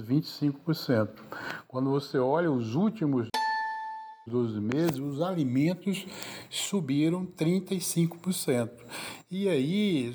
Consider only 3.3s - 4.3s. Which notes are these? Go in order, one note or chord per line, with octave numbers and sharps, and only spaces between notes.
A5